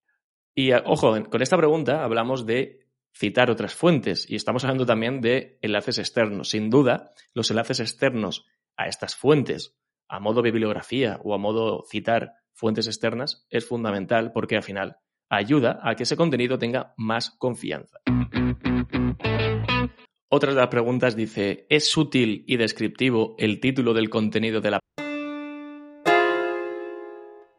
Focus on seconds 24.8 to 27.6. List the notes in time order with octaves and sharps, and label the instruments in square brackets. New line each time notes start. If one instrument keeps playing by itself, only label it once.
[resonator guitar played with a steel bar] D4
E4 F4 G#4 C5 D#5